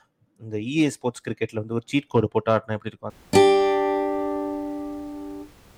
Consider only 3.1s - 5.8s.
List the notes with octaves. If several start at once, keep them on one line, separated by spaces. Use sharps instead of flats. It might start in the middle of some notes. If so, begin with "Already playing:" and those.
D4 G4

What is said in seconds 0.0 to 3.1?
இந்த இஏ sports கிரிக்கெட்ல வந்து ஒரு சீட் கோடு போட்டு ஆடினா எப்படி இருக்கும்?